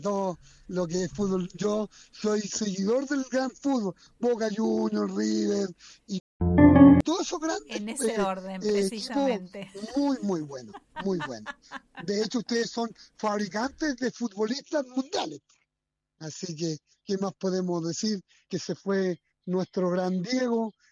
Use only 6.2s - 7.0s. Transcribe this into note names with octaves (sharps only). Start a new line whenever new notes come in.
F2
C3 D4
F2 C#4